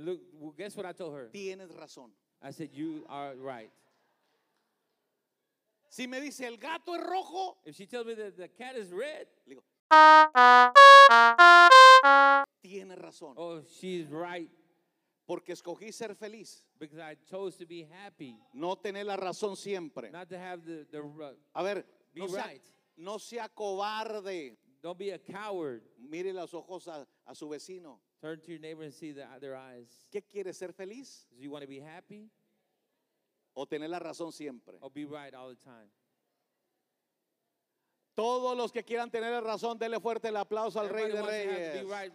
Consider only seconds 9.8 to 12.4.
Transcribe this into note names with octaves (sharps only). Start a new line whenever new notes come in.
D#4
B3
C#5
A#3
F4
C5
C#4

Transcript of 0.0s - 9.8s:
look, guess what I told her? Tienes razón. I said, You are right. Si me dice, el gato es rojo, If she tells me that the cat is red, le digo,